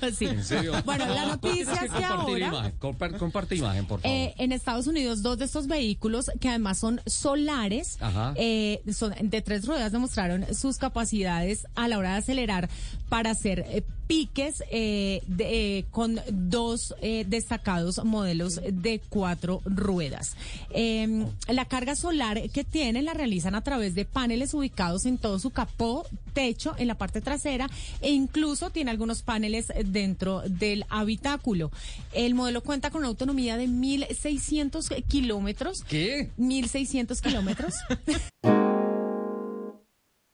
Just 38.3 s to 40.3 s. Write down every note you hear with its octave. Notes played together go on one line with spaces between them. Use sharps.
G#3 A#3 C4 D#4 F#4 G4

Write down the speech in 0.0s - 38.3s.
sí. ¿En serio? Bueno, la noticia es que compartir ahora Imagen. Compar- comparte imagen, por favor. Eh, en Estados Unidos, dos de estos vehículos, que además son solares, eh, son de tres ruedas, demostraron sus capacidades a la hora de acelerar para hacer eh, piques eh, de- eh, con dos eh, destacados modelos de cuatro ruedas. Eh, la carga solar que tienen la realizan a través de paneles ubicados en todo su capó, techo, en la parte trasera e incluso tiene algunos paneles dentro del habitáculo. El modelo cuenta con una autonomía de 1.600 kilómetros. ¿Qué? 1.600 kilómetros.